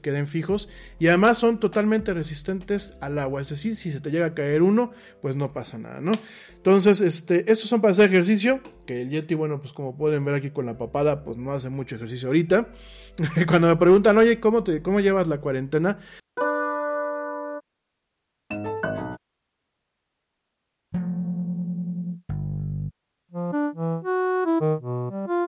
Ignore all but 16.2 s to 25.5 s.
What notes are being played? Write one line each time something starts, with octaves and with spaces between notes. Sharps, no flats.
D4 B4
G#2 E7
A4 A5
G#1 F#6
B1
F3 F#3 A3
G1
F3
D4
E3
F#4
E4
D#3
B2
G3
F4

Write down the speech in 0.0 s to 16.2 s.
queden fijos y además son totalmente resistentes al agua, es decir, si se te llega a caer uno, pues no pasa nada, ¿no? Entonces, este, estos son para hacer ejercicio, que el Yeti, bueno, pues como pueden ver aquí con la papada, pues no hace mucho ejercicio ahorita. Cuando me preguntan, oye, ¿cómo, te, ¿cómo llevas la cuarentena?